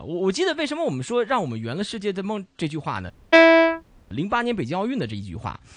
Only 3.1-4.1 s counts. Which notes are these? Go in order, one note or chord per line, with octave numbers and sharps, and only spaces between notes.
E4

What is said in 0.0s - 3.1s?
我我记得为什么我们说让我们圆了世界的梦这句话呢？